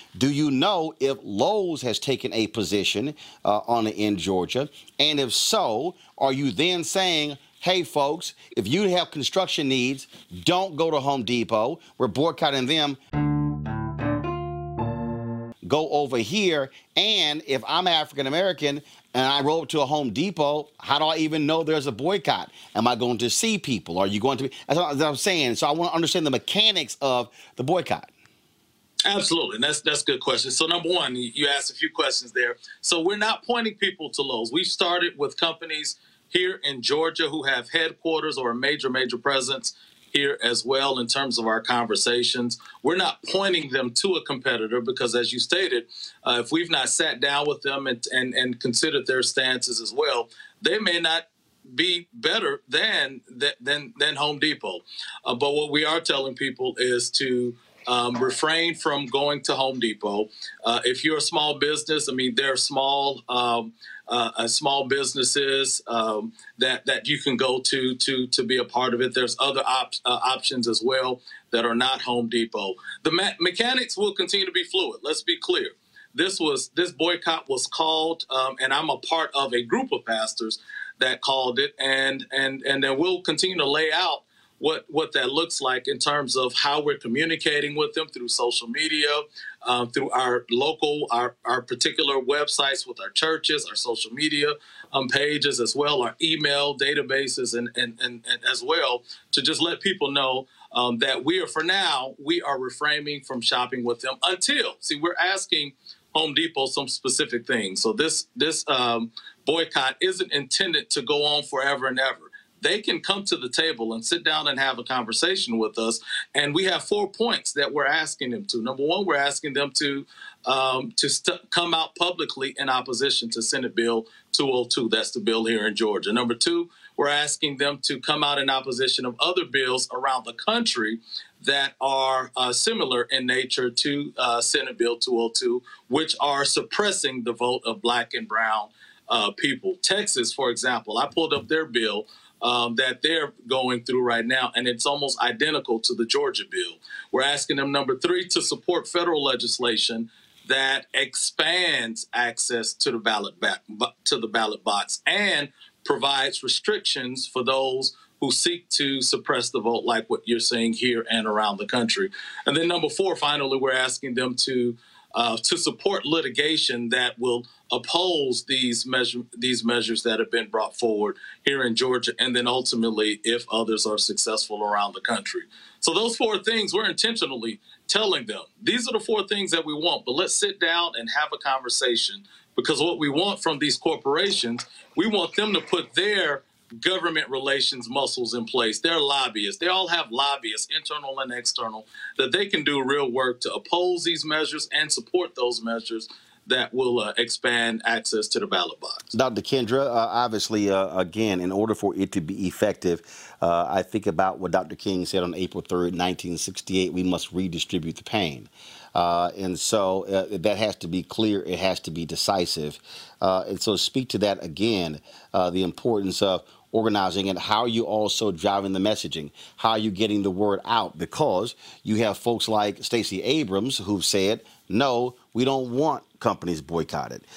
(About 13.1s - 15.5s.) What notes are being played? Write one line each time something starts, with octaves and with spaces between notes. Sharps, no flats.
D2 D3
A2
A#2 D3
F4
A#2 A5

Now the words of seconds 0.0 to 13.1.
do you know if Lowe's has taken a position uh, on in Georgia, and if so, are you then saying? Hey, folks, if you have construction needs, don't go to Home Depot. We're boycotting them.